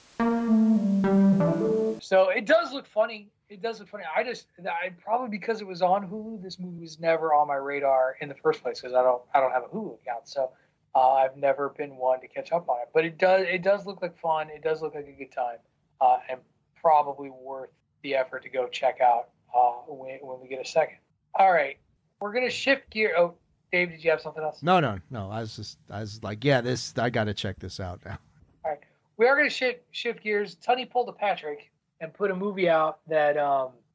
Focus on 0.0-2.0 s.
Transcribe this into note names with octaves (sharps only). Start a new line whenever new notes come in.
A#3
A3
G3
G3
E3
D3
E3
A3